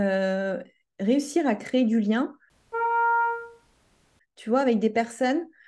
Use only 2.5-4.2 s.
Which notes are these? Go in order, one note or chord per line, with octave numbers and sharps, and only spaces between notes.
A#4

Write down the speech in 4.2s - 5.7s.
tu vois, avec des personnes,